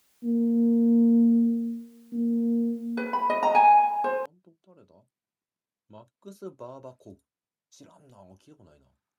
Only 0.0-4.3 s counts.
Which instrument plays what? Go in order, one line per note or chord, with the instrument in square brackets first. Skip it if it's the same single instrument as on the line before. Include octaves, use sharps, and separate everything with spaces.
[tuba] A#3
A#3
[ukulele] B4
B5
D#5
A#5
G#5
C5